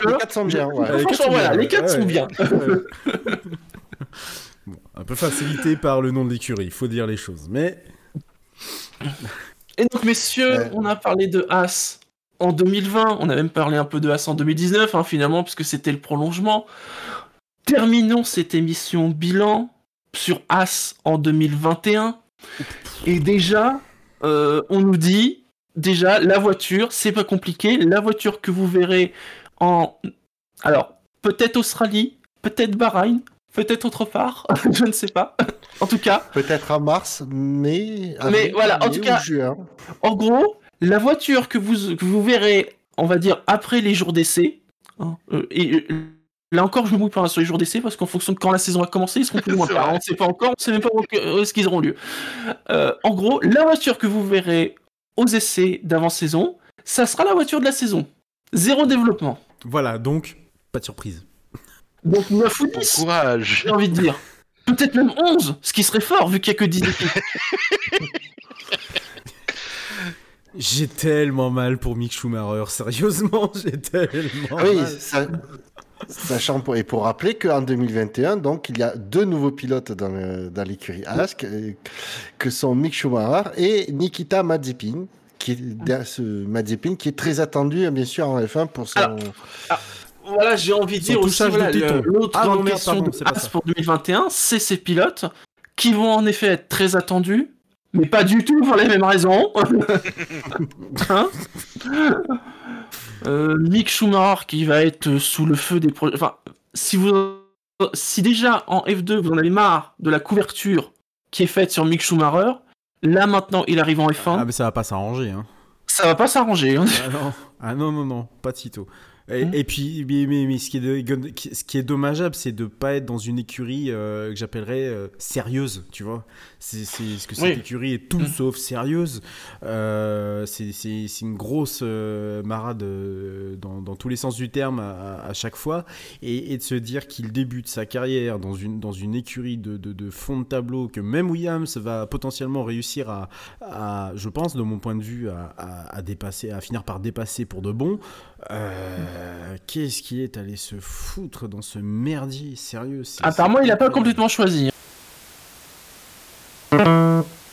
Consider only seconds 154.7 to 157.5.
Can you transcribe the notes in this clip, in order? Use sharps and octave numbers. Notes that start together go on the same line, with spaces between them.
D3
G#3
E3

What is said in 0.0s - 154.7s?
les quatre sont bien, ouais. les quatre Franchement, sont voilà, bien, les quatre ouais, sont ouais. bien. Ouais. Bon, un peu facilité par le nom de l'écurie, il faut dire les choses. Mais Et donc, messieurs, Ouais. on a parlé de As en 2020, on a même parlé un peu de As en 2019, hein, finalement, puisque c'était le prolongement. Terminons cette émission bilan sur As en 2021. Et déjà, euh, on nous dit, déjà, la voiture, c'est pas compliqué, la voiture que vous verrez en... Alors, peut-être Australie, peut-être Bahreïn, peut-être autre part, je ne sais pas. en tout cas, Peut-être en mars, mais. Mais voilà, en tout ou cas- juin. en gros, la voiture que vous, que vous verrez, on va dire, après les jours d'essai, hein, euh, et euh, là encore, je me mouille pas sur les jours d'essai parce qu'en fonction de quand la saison va commencer, ils seront plus ou moins vrai. On ne sait pas encore, on ne sait même pas où, où est-ce qu'ils auront lieu. Euh, en gros, la voiture que vous verrez aux essais d'avant-saison, ça sera la voiture de la saison. Zéro développement. Voilà, donc, pas de surprise. Donc 9 ou Bon 10, courage j'ai envie de dire. Peut-être même 11, ce qui serait fort vu qu'il n'y a que 10 équipes. J'ai tellement mal pour Mick Schumacher, sérieusement, j'ai tellement Ah oui, mal. ça- sachant pour, et pour rappeler qu'en 2021, donc, il y a deux nouveaux pilotes dans, le- dans l'écurie Ask, euh, que sont Mick Schumacher et Nikita Mazepin. Qui est, derrière ce Mazepin qui est très attendu, bien sûr, en F1 pour son. Alors, Voilà, j'ai envie de dire aussi, voilà, le- l'autre Ah grande question pardon, de c'est pas As ça. pour 2021, c'est ces pilotes qui vont en effet être très attendus, mais pas du tout pour les mêmes raisons. Hein? Euh, Mick Schumacher qui va être sous le feu des projets. Enfin, si vous, si déjà en F2 vous en avez marre de la couverture qui est faite sur Mick Schumacher, là maintenant il arrive en F1, Ah, mais ça va pas s'arranger, hein. ça va pas s'arranger. hein. Ah ah non, non, non, pas de sitôt. Et, Hmm. et puis, mais, mais- mais ce, qui est de- ce qui est dommageable, c'est de pas être dans une écurie euh, que j'appellerais euh, sérieuse, tu vois. C'est c'est- parce que cette Oui. écurie est tout Hmm. sauf sérieuse. Euh, c'est c'est- c'est une grosse euh, marade dans, dans tous les sens du terme à, à chaque fois. Et, et de se dire qu'il débute sa carrière dans une, dans une écurie de, de, de fond de tableau que même Williams va potentiellement réussir à, à, je pense, de mon point de vue, à, à, à dépasser, à finir par dépasser pour de bon. Euh, Qu'est-ce qui est allé se foutre dans ce merdier Sérieux? Apparemment, il a pas complètement choisi.